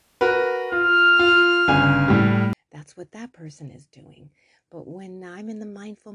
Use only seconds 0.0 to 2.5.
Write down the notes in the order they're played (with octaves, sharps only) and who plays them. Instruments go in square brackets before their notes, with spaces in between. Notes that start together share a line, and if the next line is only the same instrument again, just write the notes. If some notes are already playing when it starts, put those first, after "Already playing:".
[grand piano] F#4 A#4 B4
[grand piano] F4 [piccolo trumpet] F6
[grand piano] F4
G1 C#3 G#5
A2 G3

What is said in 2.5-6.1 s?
That's what that person is doing. But when I'm in the mindful